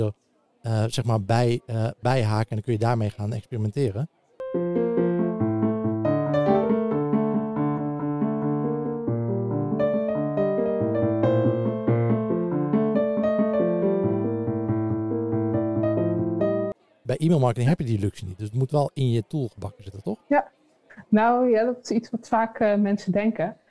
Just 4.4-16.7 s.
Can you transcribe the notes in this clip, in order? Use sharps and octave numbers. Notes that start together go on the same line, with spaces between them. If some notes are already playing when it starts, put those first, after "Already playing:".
Already playing: C5
F3
A#3
F3
A3
A2
A3
A2
D3 D#5
D3
D5
A3 G4
A4
A#4
A3
D3 A4
A3
A3
D3
D3
D3
A3
D3
A#3
A#3
A#2
G3
D3
A3
D5
A3
D#5
D3
G3 D#5
A#3
D#5
A2
D5
A2
A#2 C5
A#2
A3
A#2
A3
F3
D3
A3
A3 D5
A3
D#5
A3
D5
F3
G3
A2
A#3
A2
A2
A2
A#3
A2
A2 D5
A2
D#5
F3 D#5
A2
G3 D#5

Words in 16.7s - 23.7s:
Bij e-mail marketing heb je die luxe niet. Dus het moet wel in je tool gebakken zitten, toch? Ja, nou ja, dat is iets wat vaak uh, mensen denken.